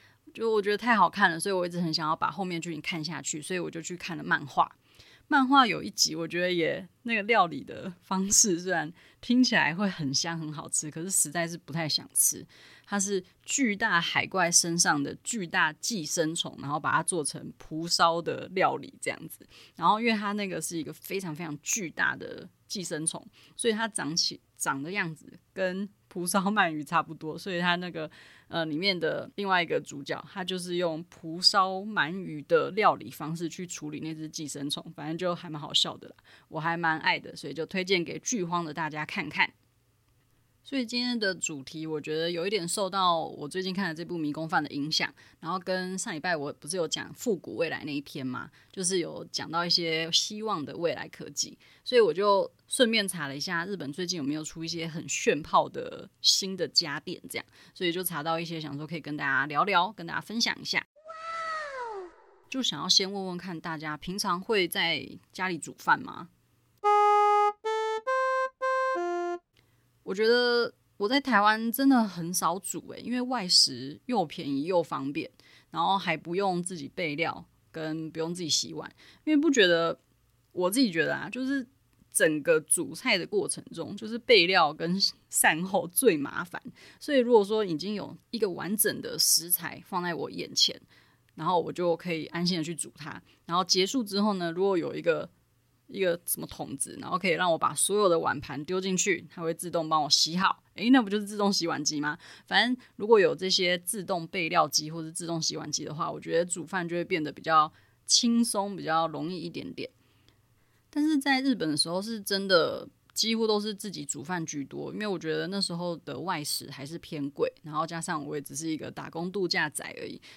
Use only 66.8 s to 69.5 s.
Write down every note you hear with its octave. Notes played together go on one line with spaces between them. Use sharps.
G#4
A4
C5
C5
F4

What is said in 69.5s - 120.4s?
我觉得。我在台湾真的很少煮诶，因为外食又便宜又方便，然后还不用自己备料，跟不用自己洗碗。因为不觉得，我自己觉得啊，就是整个煮菜的过程中，就是备料跟善后最麻烦。所以如果说已经有一个完整的食材放在我眼前，然后我就可以安心的去煮它。然后结束之后呢，如果有一个一个什么桶子，然后可以让我把所有的碗盘丢进去，它会自动帮我洗好。诶，那不就是自动洗碗机吗？反正如果有这些自动备料机或者自动洗碗机的话，我觉得煮饭就会变得比较轻松，比较容易一点点。但是在日本的时候，是真的几乎都是自己煮饭居多，因为我觉得那时候的外食还是偏贵，然后加上我也只是一个打工度假仔而已，